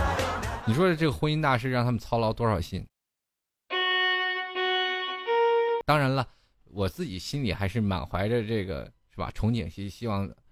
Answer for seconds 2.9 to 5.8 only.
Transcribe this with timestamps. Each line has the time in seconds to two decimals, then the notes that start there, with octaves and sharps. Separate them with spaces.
3.70 F#4
4.55 F#4
5.26 A#4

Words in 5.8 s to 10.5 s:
当然了，我自己心里还是满怀着这个是吧憧憬，希希望